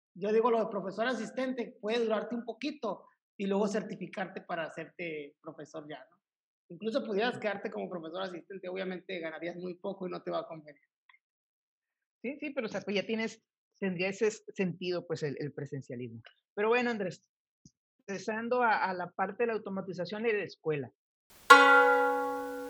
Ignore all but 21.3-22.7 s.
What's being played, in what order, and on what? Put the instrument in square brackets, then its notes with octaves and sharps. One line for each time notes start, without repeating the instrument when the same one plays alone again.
[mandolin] C#4 B4 C#6 F6